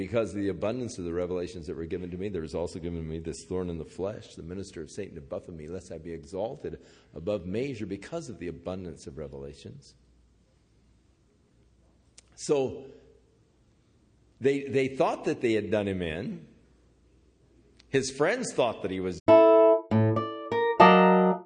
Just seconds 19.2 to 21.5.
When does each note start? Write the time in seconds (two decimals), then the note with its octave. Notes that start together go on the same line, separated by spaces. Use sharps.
19.28 E4 A4
19.91 A2
20.16 D5
20.52 A#4
20.80 F#3 A#4 D5 D#5 F5 A5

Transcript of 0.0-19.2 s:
because of the abundance of the revelations that were given to me, there was also given to me this thorn in the flesh, the minister of Satan to buffet me, lest I be exalted above measure because of the abundance of revelations. So they, they thought that they had done him in. His friends thought that he was